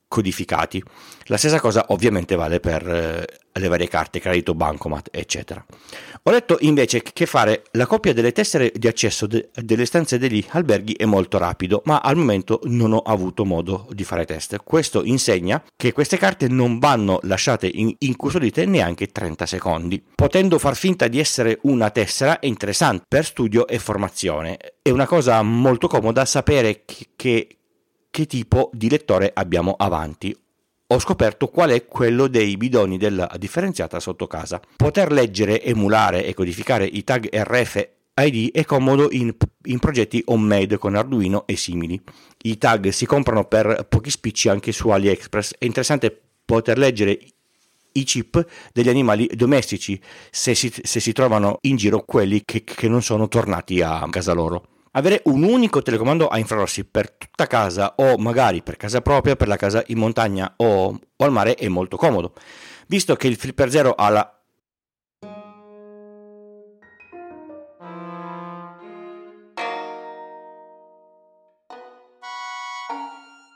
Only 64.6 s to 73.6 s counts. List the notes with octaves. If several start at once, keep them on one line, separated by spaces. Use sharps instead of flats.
G#3
A#6
D#7
F4
D#4
D5
F3 E4 B4
G#3 F4
F#3 A#3 D#4
B3 F#4
F#5 B5 C#6
C#4 G5 A#5 F6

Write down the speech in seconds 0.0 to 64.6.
codificati. La stessa cosa ovviamente vale per le varie carte, credito, bancomat, eccetera. Ho letto invece che fare la copia delle tessere di accesso de- delle stanze degli alberghi è molto rapido, ma al momento non ho avuto modo di fare test. Questo insegna che queste carte non vanno lasciate in- incustodite neanche 30 secondi. Potendo far finta di essere una tessera è interessante per studio e formazione. È una cosa molto comoda sapere che che tipo di lettore abbiamo avanti. Ho scoperto qual è quello dei bidoni della differenziata sotto casa. Poter leggere, emulare e codificare i tag RFID è comodo in, in progetti homemade con Arduino e simili. I tag si comprano per pochi spicci anche su AliExpress. È interessante poter leggere i chip degli animali domestici se si, se si trovano in giro quelli che, che non sono tornati a casa loro. Avere un unico telecomando a infrarossi per tutta casa o magari per casa propria, per la casa in montagna o, o al mare è molto comodo, visto che il Flipper Zero ha la,